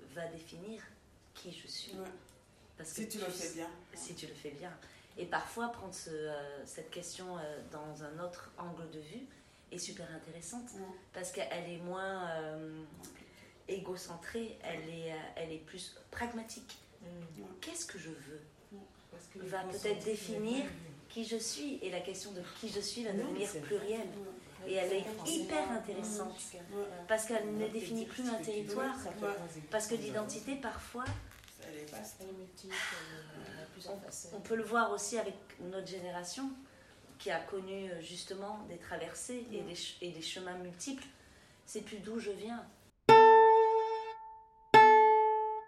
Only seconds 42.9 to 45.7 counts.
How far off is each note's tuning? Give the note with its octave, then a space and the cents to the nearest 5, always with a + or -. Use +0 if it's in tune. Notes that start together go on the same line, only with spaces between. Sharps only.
A4 +20
A4 -20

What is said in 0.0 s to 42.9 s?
va définir qui je suis. Ouais. Parce Si tu le fais bien. Si tu le fais bien. Et parfois, prendre ce, euh, cette question euh, dans un autre angle de vue est super intéressante Ouais. parce qu'elle est moins euh, égocentrée, elle est, euh, elle est plus pragmatique. Mm. Qu'est-ce que je veux Parce que Va peut-être définir qui je suis et la question de qui je suis va Non, devenir plurielle. Et elle est hyper euh, intéressante parce qu'elle ne définit plus un territoire. Parce que l'identité, parfois, Elle est vaste. Elle est multiple, elle a plusieurs facettes. on peut le voir aussi avec notre génération qui a connu euh, justement des traversées et, des, ch- et des chemins multiples. C'est plus d'où je viens,